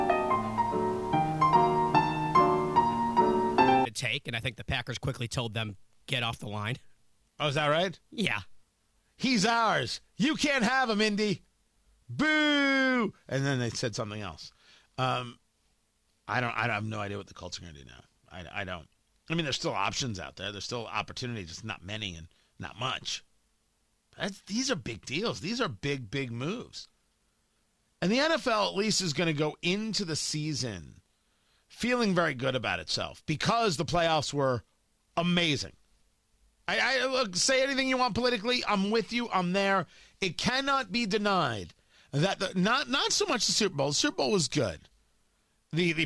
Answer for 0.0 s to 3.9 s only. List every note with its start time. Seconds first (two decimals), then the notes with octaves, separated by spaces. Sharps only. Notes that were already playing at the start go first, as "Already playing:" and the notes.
Already playing: C3 F#3 A#3 D4 G5 A5
0.10 D#5
0.30 A2 C6
0.58 A#5
0.71 F#3 A3 D4
1.13 D#3 G5
1.41 C6
1.53 F#3 A#3 A#5
1.94 D#3 A5
2.35 F#3 A#3 D4 C6
2.76 A#2 A#5
3.17 F#3 A3 D4 A#5
3.58 C3 A5
3.68 G5